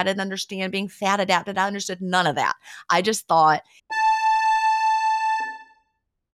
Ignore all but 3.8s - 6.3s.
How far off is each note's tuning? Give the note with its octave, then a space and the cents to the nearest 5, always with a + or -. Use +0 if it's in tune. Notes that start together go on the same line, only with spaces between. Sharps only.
A5 +0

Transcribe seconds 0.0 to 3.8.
I didn't understand being fat adapted. I understood none of that. I just thought